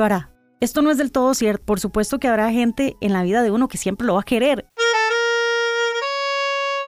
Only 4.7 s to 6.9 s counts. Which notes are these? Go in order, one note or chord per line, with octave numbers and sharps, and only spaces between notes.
A#4
A4
A#4
A#4
C#5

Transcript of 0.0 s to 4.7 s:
hará. Esto no es del todo cierto. Por supuesto que habrá gente en la vida de uno que siempre lo va a querer,